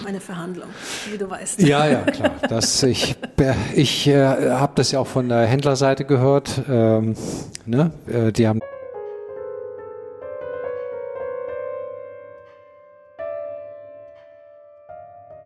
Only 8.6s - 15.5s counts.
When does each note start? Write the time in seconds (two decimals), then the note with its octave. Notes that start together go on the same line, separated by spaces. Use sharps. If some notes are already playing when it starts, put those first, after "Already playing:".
8.61 C#5
8.72 C5
8.82 B4
8.94 G#4 A#4
9.29 C5
9.36 A4 B4
9.78 A4 B4
10.21 C5 D5
10.41 B4
10.53 C5
10.64 B4 C#5
10.92 A#4 C5
11.15 C5
11.20 B4 C#5
11.48 C5 D5
13.19 D5 E5
14.89 D#5 F5
15.30 D#5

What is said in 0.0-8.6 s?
eine Verhandlung, wie du weißt. Ja, ja, klar. Das, ich ich äh, habe das ja auch von der Händlerseite gehört. Ähm, ne? Äh, die haben